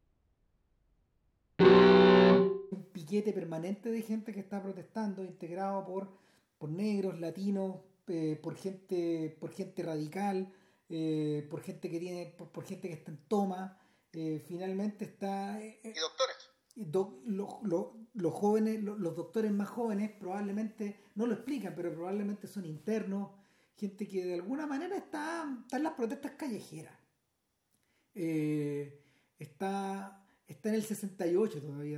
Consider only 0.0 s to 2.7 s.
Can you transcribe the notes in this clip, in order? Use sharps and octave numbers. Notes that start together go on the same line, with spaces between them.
F#3 B3 F#4 G4